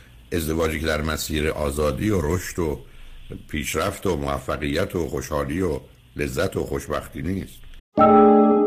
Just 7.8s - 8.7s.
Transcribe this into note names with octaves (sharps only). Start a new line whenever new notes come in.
A3 D4 G#4 D#5 G5 E6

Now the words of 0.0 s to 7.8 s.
ازدواجی که در مسیر آزادی و رشد و پیشرفت و موفقیت و خوشحالی و لذت و خوشبختی نیست.